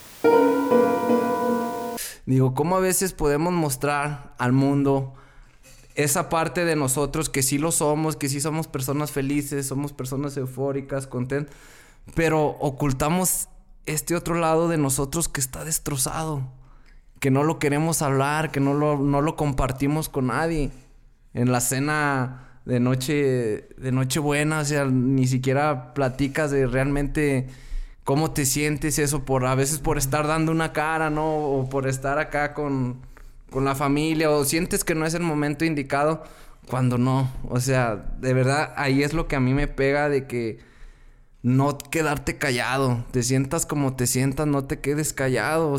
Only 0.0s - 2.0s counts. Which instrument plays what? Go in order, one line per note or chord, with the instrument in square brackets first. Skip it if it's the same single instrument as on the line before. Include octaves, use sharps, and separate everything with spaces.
[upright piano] A#4
C#4 B4
A#3 B4
A#3 B4
A#3